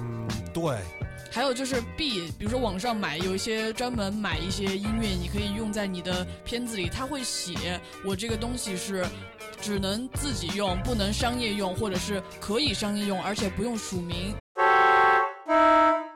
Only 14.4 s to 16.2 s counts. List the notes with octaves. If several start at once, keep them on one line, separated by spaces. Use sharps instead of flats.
F#4 G4 A4 C5 C#5
D#4 E4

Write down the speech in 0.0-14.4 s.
对，还有就是 B，，比如说网上买有一些专门买一些音乐，你可以用在你的片子里，它会写我这个东西是 只能自己用，不能商业用，或者是可以商业用，而且不用署名。